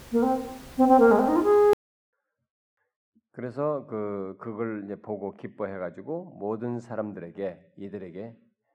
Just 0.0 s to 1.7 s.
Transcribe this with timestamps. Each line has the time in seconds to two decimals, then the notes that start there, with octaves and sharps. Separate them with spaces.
0.12 A#3
0.23 C4
0.78 C4
0.89 C4
1.00 A#3
1.11 G#3
1.19 C4
1.28 D#4
1.36 F4
1.43 G#4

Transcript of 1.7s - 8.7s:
그래서 그 그걸 이제 보고 기뻐해 가지고 모든 사람들에게 이들에게